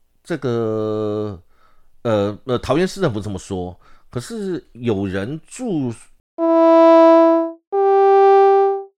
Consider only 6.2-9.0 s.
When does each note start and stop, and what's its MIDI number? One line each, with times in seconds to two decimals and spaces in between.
6.40 7.50 64
7.74 8.82 67